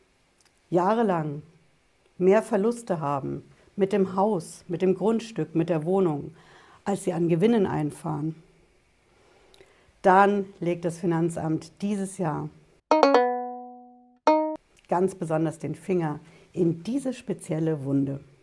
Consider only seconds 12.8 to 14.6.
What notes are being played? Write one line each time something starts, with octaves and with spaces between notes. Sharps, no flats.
D#4
C#4
B3
D#4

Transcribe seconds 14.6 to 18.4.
ganz besonders den Finger in diese spezielle Wunde.